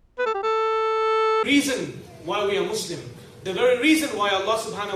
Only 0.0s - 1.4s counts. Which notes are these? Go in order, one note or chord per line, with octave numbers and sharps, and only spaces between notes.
B4
A4
G4
A4